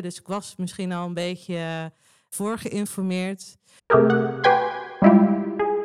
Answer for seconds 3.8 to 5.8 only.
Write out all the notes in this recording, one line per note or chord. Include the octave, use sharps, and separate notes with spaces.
C3 A3 G4 G#4 A#4
F#5
F#4 G4 B4 G5 G#5 C6
G3 G#3 E4 F4 G4
G#4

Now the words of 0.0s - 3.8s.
Dus ik was misschien al een beetje uh, voorgeïnformeerd.